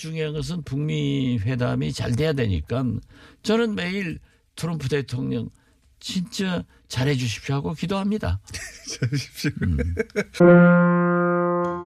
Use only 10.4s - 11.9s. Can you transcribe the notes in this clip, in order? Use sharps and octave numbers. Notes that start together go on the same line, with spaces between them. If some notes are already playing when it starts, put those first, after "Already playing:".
Already playing: F3